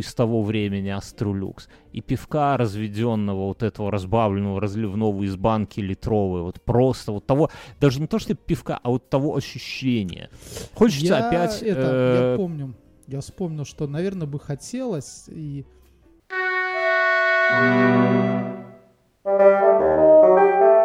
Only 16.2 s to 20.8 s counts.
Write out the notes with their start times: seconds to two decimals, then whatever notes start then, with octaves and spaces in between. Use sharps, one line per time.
16.32 F#4
16.75 E5
17.50 B2 G3 B3
19.26 G3
19.39 G3
19.62 A3
19.79 D#2
19.98 D#4
20.22 F#3
20.37 G4
20.61 A3